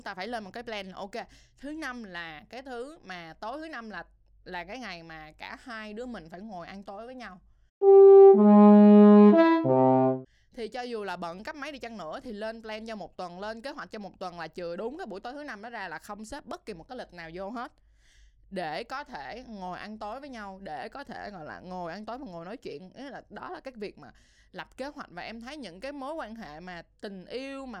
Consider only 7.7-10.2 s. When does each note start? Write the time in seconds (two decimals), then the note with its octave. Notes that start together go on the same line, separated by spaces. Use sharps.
7.83 G4
8.35 G#3
9.32 E4
9.65 C3